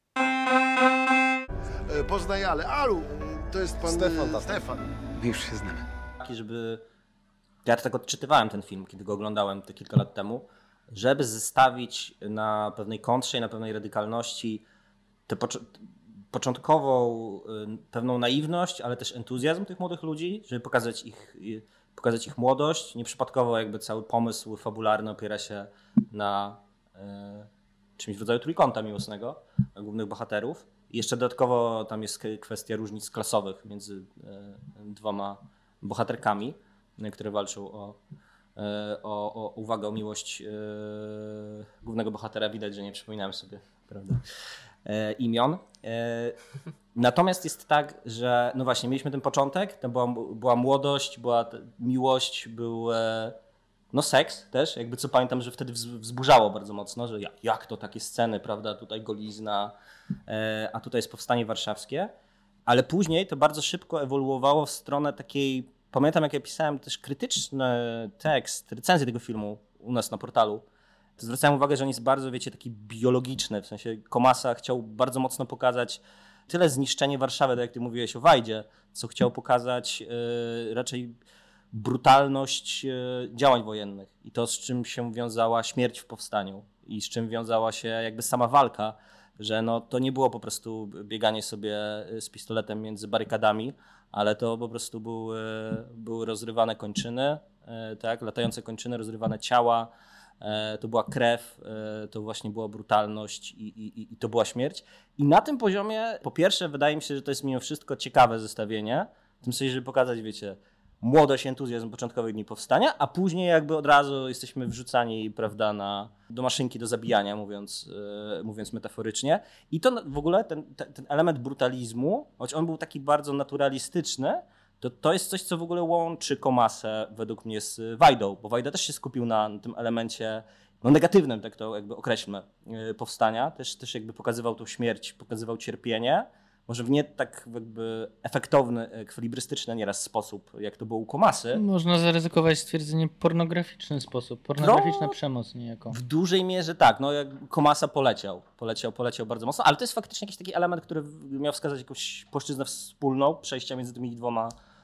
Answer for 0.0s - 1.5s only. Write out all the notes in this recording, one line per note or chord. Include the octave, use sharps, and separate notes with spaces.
C4
C4
C4
C4